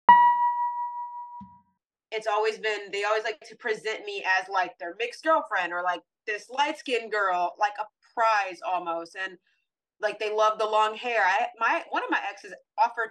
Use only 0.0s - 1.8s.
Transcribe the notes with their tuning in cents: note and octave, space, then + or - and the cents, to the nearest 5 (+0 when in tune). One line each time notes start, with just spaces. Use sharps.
B5 -40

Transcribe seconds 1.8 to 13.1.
It's always been they always like to present me as like their mixed girlfriend or like this light skinned girl, like a prize almost. And like they love the long hair. I my one of my exes offered